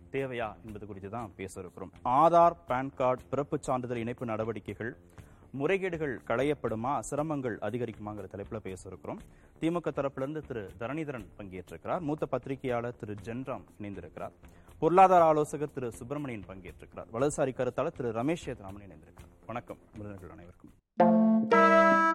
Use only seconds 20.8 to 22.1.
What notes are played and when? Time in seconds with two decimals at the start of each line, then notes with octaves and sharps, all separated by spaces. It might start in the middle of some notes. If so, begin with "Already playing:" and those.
21.00 F3 A3
21.52 G3 E4 A#4 E5